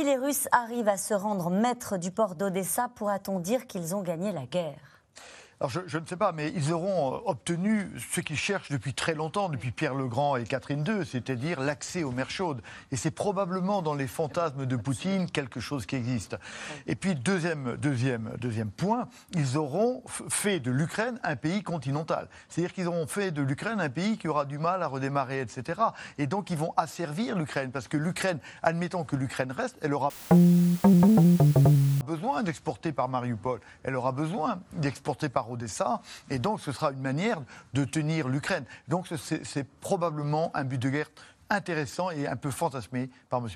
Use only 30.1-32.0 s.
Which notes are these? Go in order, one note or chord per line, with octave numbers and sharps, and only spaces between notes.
F3
G3
F3
G3
A3
E3
F3
D3
C#3
D3
C#3